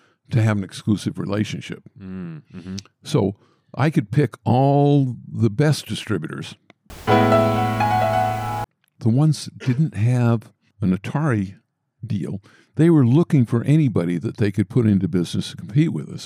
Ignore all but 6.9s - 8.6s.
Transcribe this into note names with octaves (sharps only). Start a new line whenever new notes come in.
A2 G#3 B3 E4 F#5
E5
F#5
G#5
F#5
E5
F#5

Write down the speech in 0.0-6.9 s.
to have an exclusive relationship. mm-hmm. So I could pick all the best distributors.